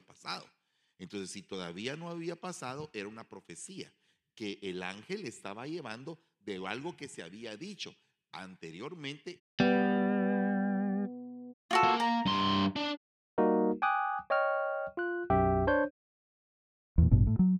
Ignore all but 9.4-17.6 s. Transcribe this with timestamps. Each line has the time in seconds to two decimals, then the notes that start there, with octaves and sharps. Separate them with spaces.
9.60 G3 B3
11.71 F4 F#4 A4
11.84 A#3
12.00 A#5
12.26 G2 C6
12.76 D4
13.38 G3 A#3 D#4 F#4 A#4
13.82 G5 G#5 D6 D#6 F#6
14.30 C#5 D#5 G5 C#6 F6
14.97 F4 F#6
15.30 B1 F#2 G4 E5 G5
15.67 D4 C5 C#5 G6
16.98 E2 A#2
17.11 A1 G2 B2
17.27 A2
17.39 F#3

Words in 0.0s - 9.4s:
pasado. Entonces, si todavía no había pasado, era una profecía que el ángel estaba llevando de algo que se había dicho anteriormente